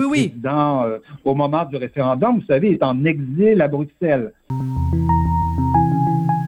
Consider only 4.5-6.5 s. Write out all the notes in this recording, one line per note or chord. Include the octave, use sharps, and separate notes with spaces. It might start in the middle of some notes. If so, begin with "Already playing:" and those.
Already playing: C3 A#5
C3
E2
E3
E2 A#5
E2
E2
C3
E3 G#5
C#3
E3
G#5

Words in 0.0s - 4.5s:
président au moment du référendum, vous savez, est en exil à Bruxelles.